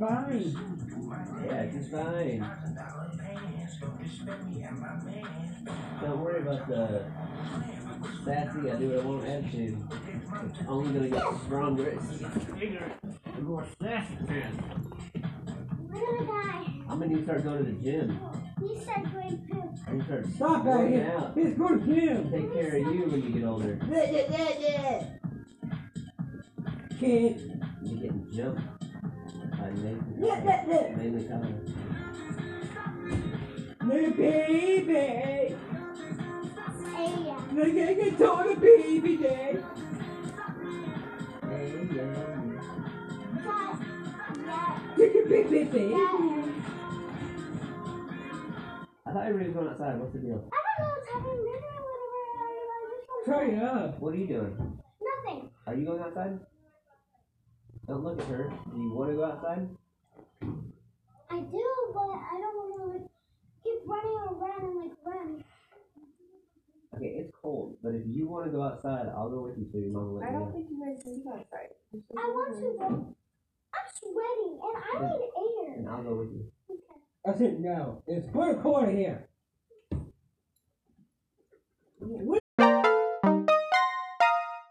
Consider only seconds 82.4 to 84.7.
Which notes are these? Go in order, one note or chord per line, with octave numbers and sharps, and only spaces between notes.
A#3 C5 D5 G5 A#5
A4 B4 F5
G3 D#4
D#5 D#6
F#5 C6 A#6
F5 A#5 D#6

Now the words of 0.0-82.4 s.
fine. Yeah, it's fine. Don't worry about the sassy, I do what I want attitude. It's only gonna get stronger. It's bigger. The more sassy man. Little guy. I'm gonna need to start going to the gym. He said grade two. Gonna Stop that. working It's, out. it's good for you. Take care of you when you get older. Kid. You're getting jumped by Nathan. Yeah, yeah, yeah. Mainly Tyler. Little baby. Hey, Look at the daughter baby day. Hey, yeah. yeah. Look at big, big baby. Yeah. I thought everybody was going outside. What's the deal? I don't know what's happening. Maybe I whatever. Uh, I just want Turn it up. What are you doing? nothing. Are you going outside? Don't look at her. Do you want to go outside? I do, but I don't want to like keep running around and like run. Okay, it's cold, but if you want to go outside, I'll go with you so your mom will let I you don't know. think you guys can go outside. I want to, but I'm sweating and I need air. And I'll go with you. I said no. It's put a quarter here. Will